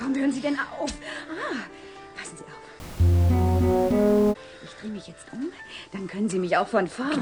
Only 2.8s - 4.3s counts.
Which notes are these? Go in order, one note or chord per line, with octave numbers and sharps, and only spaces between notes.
F2 F3
F#3 B3
F#3 B3
G#3 B3